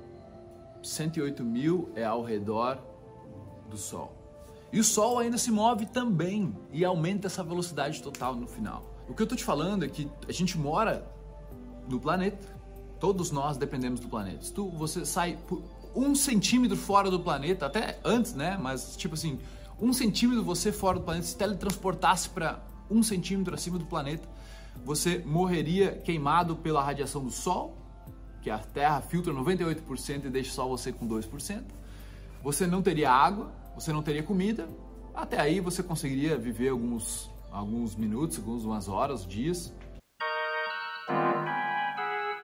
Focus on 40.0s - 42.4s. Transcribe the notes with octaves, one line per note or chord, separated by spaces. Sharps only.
A#4 D#5 A#5 C#6 G6
E6 F#6
D#3 G3 G#3 B3 C4 F4
G5 G#5 B5
G#4 F#5 E6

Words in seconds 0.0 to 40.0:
108 mil é ao redor do Sol. E o Sol ainda se move também e aumenta essa velocidade total no final. O que eu estou te falando é que a gente mora no planeta. Todos nós dependemos do planeta. Se tu, você sai um centímetro fora do planeta, até antes, né? Mas tipo assim, um centímetro você fora do planeta, se teletransportasse para um centímetro acima do planeta, você morreria queimado pela radiação do Sol, que a Terra filtra 98% e deixa só você com 2%. Você não teria água, você não teria comida. Até aí você conseguiria viver alguns, alguns minutos, algumas horas, dias,